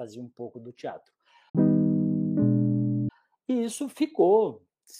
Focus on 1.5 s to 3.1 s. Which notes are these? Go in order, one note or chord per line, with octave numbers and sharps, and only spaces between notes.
D#3 G3 B3 D#4
B2 G#3 D4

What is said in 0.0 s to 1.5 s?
fazia um pouco do teatro.